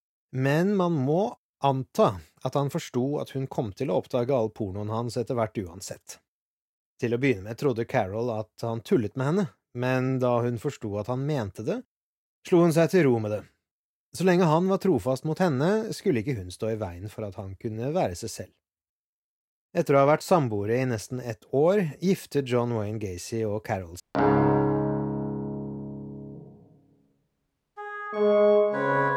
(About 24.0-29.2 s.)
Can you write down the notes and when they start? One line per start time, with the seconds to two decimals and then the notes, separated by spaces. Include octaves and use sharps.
24.15 C#2 G#2
27.77 G#4
28.13 G#3 C#6
28.73 C#3 C4 B4 C#5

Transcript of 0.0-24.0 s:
men man må anta at han forsto at hun kom til å oppdage all pornoen hans etter hvert uansett. Til å begynne med trodde Carol at han tullet med henne, men da hun forsto at han mente det, slo hun seg til ro med det så lenge han var trofast mot henne, skulle ikke hun stå i veien for at han kunne være seg selv. Etter å ha vært samboere i nesten ett år giftet John Wayne Gacy og Carol